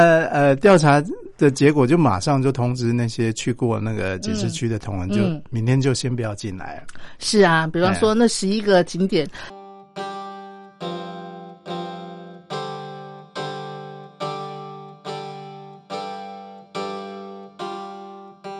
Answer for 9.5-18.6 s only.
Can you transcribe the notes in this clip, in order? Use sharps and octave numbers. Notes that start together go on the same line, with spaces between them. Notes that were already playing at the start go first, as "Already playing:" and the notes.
Already playing: G3 D4
G3 D4 G4
G2 F3 C4
G2 F3 C4
D3 G3 D4 A4 C5
D3 G3 D4 A4 C5
D3 G3 D4 A4 D5
D3 G3 D4 A4 D5
G2 G3 D4 A4 D5
G2 G3 D4 A4 D5
G3 D4 F4
G3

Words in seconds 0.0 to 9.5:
呃调查。的结果就马上就通知那些去过那个警示区的同仁，就明天就先不要进来了。是啊，比方说那十一个景点，